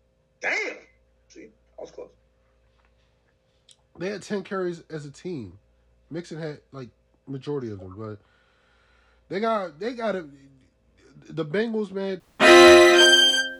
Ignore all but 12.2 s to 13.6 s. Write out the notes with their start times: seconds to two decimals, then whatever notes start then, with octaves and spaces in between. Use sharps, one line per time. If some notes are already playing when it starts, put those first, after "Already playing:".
12.41 C4 F4 D#5 B6
12.96 G6